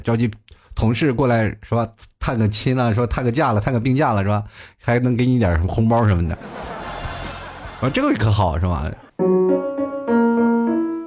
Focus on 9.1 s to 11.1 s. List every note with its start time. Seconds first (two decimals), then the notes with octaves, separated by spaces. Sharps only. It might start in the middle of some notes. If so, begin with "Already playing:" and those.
9.19 F#3
9.49 C#4
9.78 C#4
10.08 A#3
10.37 A#3
10.67 E4